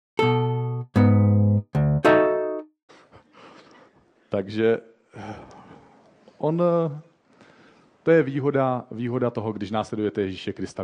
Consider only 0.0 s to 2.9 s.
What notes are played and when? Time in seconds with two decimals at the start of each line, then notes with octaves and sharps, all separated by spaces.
0.19 B2 A4
0.96 G#2 B3
1.75 D2
2.05 D#4 F#4 A4 D#5 E5